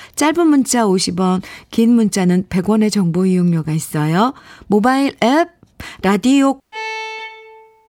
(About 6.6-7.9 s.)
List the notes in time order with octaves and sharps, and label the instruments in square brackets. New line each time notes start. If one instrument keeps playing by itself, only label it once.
[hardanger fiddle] A4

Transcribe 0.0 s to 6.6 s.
짧은 문자 50원, 긴 문자는 100원의 정보 이용료가 있어요. 모바일 앱, 라디오